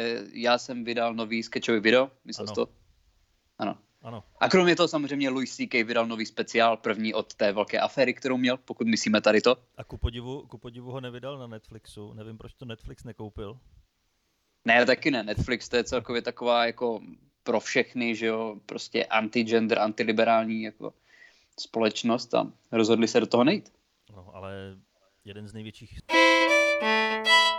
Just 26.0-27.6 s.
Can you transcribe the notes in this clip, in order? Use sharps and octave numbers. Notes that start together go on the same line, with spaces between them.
E4 C5
D5
A3
E5 B5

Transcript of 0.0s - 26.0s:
já jsem vydal nový sketchový video, myslel to? Ano. Ano. A kromě toho samozřejmě Louis C.K. vydal nový speciál, první od té velké aféry, kterou měl, pokud myslíme tady to. A ku podivu, ku podivu ho nevydal na Netflixu, nevím, proč to Netflix nekoupil. Ne, taky ne, Netflix to je celkově taková jako pro všechny, že jo, prostě anti-gender, antiliberální jako společnost a rozhodli se do toho nejít. No, ale jeden z největších